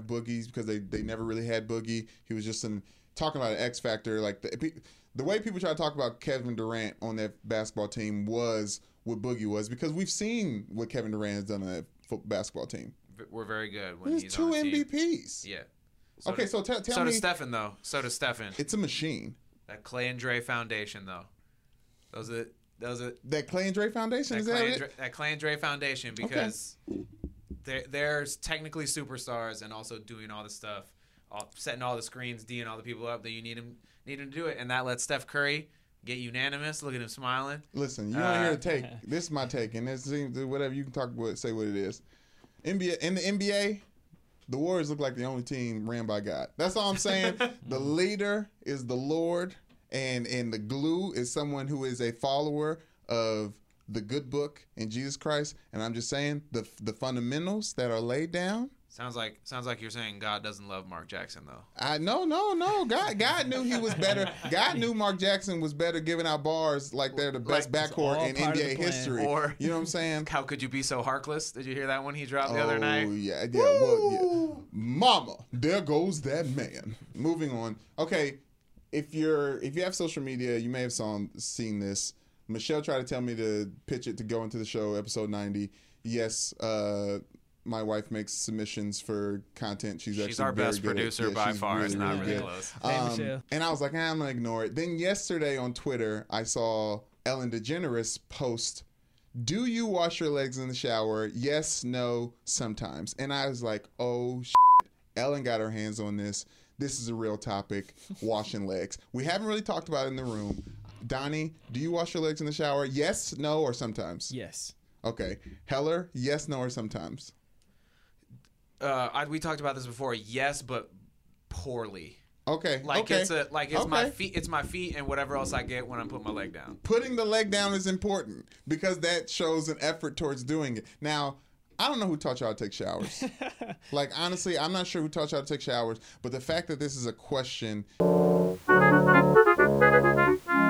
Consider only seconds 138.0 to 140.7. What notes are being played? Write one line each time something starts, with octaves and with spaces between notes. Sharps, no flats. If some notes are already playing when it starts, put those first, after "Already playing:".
Already playing: F#2 D3 F3
D2 D3 F#3 D4 F#4
G#4
D4 F#4
F#4
C#4 F4
F#4 A4
F4 G#4
C#2 C#3 G#3 D4 F#4
G#4 B4
G#4 B4
F4 G#4
F4
D4 F#4
F3 G#3 C#4 F4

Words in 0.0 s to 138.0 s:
boogies because they, they never really had boogie. He was just in talking about an X factor. Like the the way people try to talk about Kevin Durant on that basketball team was what boogie was because we've seen what Kevin Durant has done on that foot basketball team. We're very good when There's he's two on the team. MVPs. Yeah. Okay, does- so tell tell so me does Stefan though. So does Stefan. it's a machine. That Clay and Dre Foundation though. Those are those are That Clay and Dre Foundation that is that Clay, and it? Dre, that Clay and Dre Foundation because they're, they're technically superstars and also doing all the stuff, all, setting all the screens, D'ing all the people up that you need him need him to do it, and that lets Steph Curry get unanimous. Look at him smiling. Listen, you want to hear Uh, a take? This is my take, and this seems whatever you can talk about. Say what it is. NBA in the NBA, the Warriors look like the only team ran by God. That's all I'm saying. the leader is the Lord, and and the glue is someone who is a follower of the good book and Jesus Christ. And I'm just saying the the fundamentals that are laid down. Sounds like sounds like you're saying God doesn't love Mark Jackson though. I no no no God God knew he was better. God knew Mark Jackson was better giving out bars like they're the best Like, it's backcourt in part of the NBA history. Or- you know what I'm saying? How could you be so heartless? Did you hear that one he dropped the other Oh night? yeah, yeah. Well, yeah. Mama, there goes that man. Moving on. Okay, if you're if you have social media, you may have saw, seen this. Michelle tried to tell me to pitch it to go into the show, episode ninety. Yes, uh, my wife makes submissions for content. She's, She's actually our very best good at- producer yeah, by she's far. it's not really good. close. Hey, Um, and I was like, "Ah, I'm gonna ignore it. Then yesterday on Twitter, I saw Ellen DeGeneres post, "Do you wash your legs in the shower? Yes, no, sometimes." And I was like, "Oh, shit. Ellen got her hands on this. This is a real topic. Washing legs. We haven't really talked about it in the room. Donnie, do you wash your legs in the shower? Yes, no, or sometimes? Yes. Okay. Heller, yes, no, or sometimes? Uh, I, we talked about this before. Yes, but poorly. Okay. Like okay. it's a like it's my feet. It's my feet and whatever else I get when I'm putting my leg down. putting the leg down is important because that shows an effort towards doing it. Now, I don't know who taught y'all to take showers. like honestly, I'm not sure who taught y'all to take showers, but the fact that this is a question